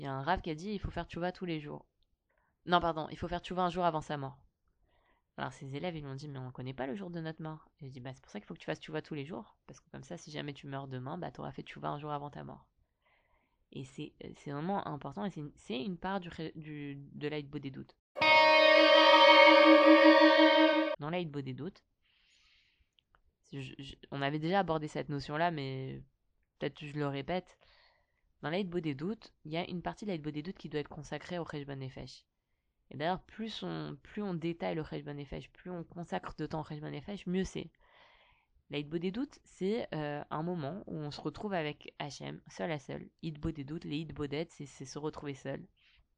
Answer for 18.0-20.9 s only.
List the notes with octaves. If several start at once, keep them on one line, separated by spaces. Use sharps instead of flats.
D#4 C#5 D5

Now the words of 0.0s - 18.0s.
il y a un rave qui a dit il faut faire tchouva tous les jours. Non, pardon, il faut faire tchouva un jour avant sa mort. Alors ses élèves, ils lui ont dit mais on ne connaît pas le jour de notre mort. Et il dit bah c'est pour ça qu'il faut que tu fasses tchouva tous les jours, parce que comme ça, si jamais tu meurs demain, bah t'auras fait tchouva un jour avant ta mort. Et c'est, c'est vraiment important, et c'est une, une part du, du, de l'aïd des doutes.